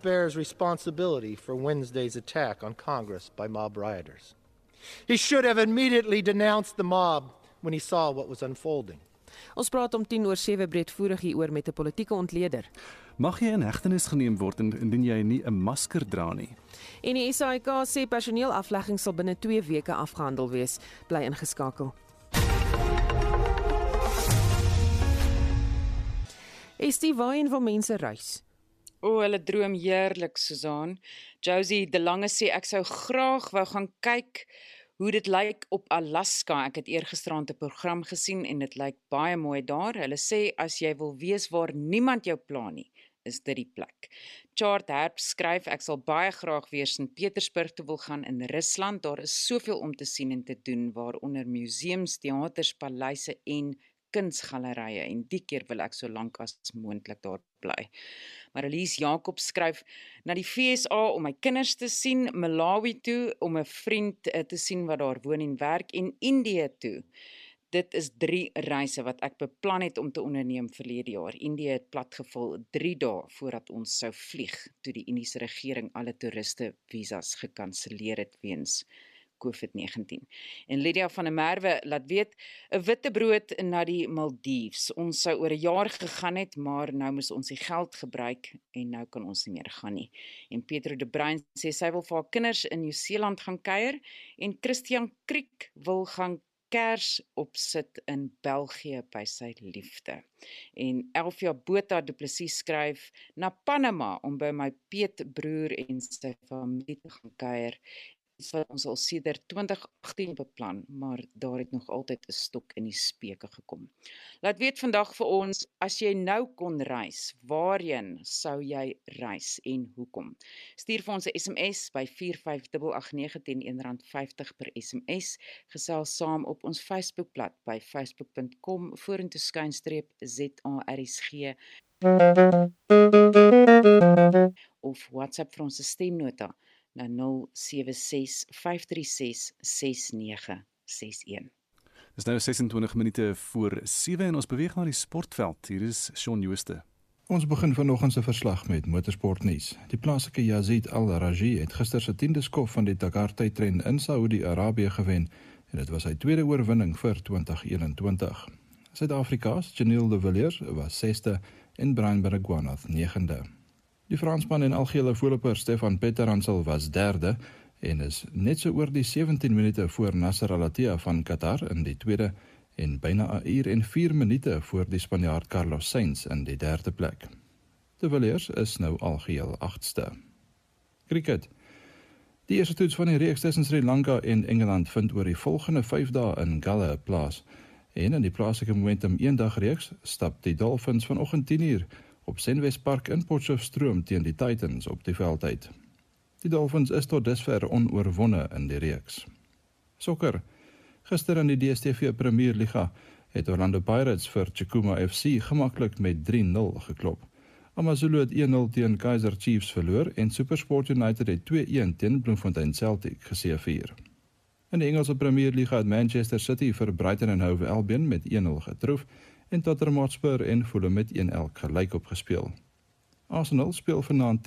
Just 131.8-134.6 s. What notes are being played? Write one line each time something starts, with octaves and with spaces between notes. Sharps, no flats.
F#3
F3
F#3
F3
G#3
G#3
G#3
B3
A#3
G#3
F3
F3
F#3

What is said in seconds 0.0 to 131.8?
bears responsibility for Wednesday's attack on Congress by mob rioters. He should have immediately denounced the mob when he saw what was unfolding. Ons praat om 10 oor 7 breedvoerig hier oor met 'n politieke ontleder. Mag jy in hegtenis geneem word indien jy nie 'n masker dra nie? En die SAIK sê personeelaflegging sal binne 2 weke afgehandel wees. Bly ingeskakel. Is die waai van mense reis? O, oh, hulle droom heerlik, Susan. Josie, De Lange sê ek sou graag wou gaan kyk hoe dit lyk op Alaska. Ek het eergisterand 'n program gesien en dit lyk baie mooi daar. Hulle sê as jy wil weet waar niemand jou pla nie, is dit die plek. Chart Herb skryf ek sal baie graag weer Sint Petersburg toe wil gaan in Rusland. Daar is soveel om te sien en te doen waaronder museums, teaters, paleise en kunsgalerye en die keer wil ek so lank as moontlik daar bly. Marlies Jakob skryf na die FSA om my kinders te sien, Malawi toe om 'n vriend eh, te sien wat daar woon en werk en Indië toe. Dit is 3 reise wat ek beplan het om te onderneem verlede jaar. Indië het platgeval 3 dae voordat ons sou vlieg toe die Indiese regering alle toeriste visas gekanselleer het weens COVID-19. En Lydia van der Merwe laat weet 'n witbrood na die Maldives. Ons sou oor 'n jaar gegaan het, maar nou moet ons die geld gebruik en nou kan ons nie meer gaan nie. En Pedro de Bruin sê sy wil vir haar kinders in Nieu-Seeland gaan kuier en Christian Kriek wil gaan kers opsit in België by sy liefde. En Elfia Botha Du Plessis skryf na Panama om by my Piet broer en sy familie te gaan kuier wat ons al sedert 2018 beplan, maar daar het nog altyd 'n stok in die speke gekom. Laat weet vandag vir ons as jy nou kon reis, waarheen sou jy reis en hoekom? Stuur vir ons 'n SMS by 45889 teen R1.50 per SMS. Gesels saam op ons Facebookblad by facebook.com vorentoe skynstreep ZARSG